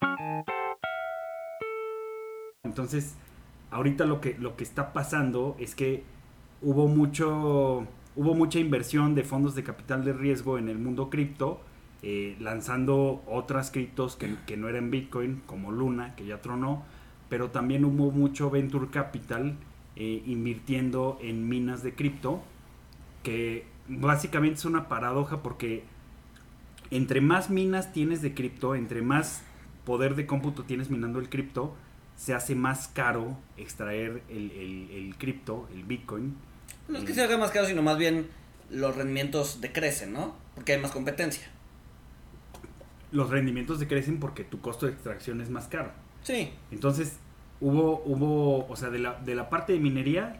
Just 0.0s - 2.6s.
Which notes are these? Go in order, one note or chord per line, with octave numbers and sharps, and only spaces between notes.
F#3 C#4 C#6 F6
D#3 G#5 A5
G4 A4 C5 F#5 A5
E5 F#5 F6
A4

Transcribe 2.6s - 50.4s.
Entonces, ahorita lo que, lo que está pasando es que hubo mucho hubo mucha inversión de fondos de capital de riesgo en el mundo cripto eh, lanzando otras criptos que, que no eran Bitcoin como Luna que ya tronó pero también hubo mucho venture capital eh, invirtiendo en minas de cripto que básicamente es una paradoja porque entre más minas tienes de cripto entre más poder de cómputo tienes minando el cripto se hace más caro extraer el, el, el cripto, el Bitcoin. No es que se haga más caro, sino más bien los rendimientos decrecen, ¿no? Porque hay más competencia. Los rendimientos decrecen porque tu costo de extracción es más caro. Sí. Entonces, hubo, hubo o sea, de la, de la parte de minería,